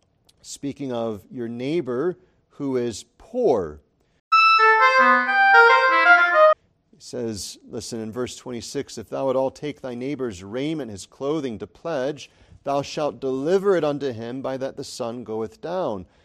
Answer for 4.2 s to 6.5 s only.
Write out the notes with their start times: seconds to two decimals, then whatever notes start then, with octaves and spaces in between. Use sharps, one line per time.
4.32 E6
4.59 A4
4.80 C5
5.00 B3
5.28 G5
5.54 A#4
5.69 C5
5.91 E4
6.05 F5
6.17 F4
6.34 D#5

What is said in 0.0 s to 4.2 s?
speaking of your neighbor who is poor.